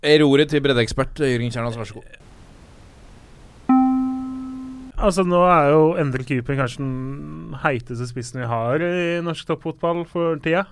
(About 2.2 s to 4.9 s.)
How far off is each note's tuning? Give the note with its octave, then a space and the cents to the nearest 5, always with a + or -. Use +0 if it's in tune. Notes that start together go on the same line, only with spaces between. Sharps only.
C4 -10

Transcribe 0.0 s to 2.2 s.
Roret til breddeekspert Jørgen Kjernas, vær så god.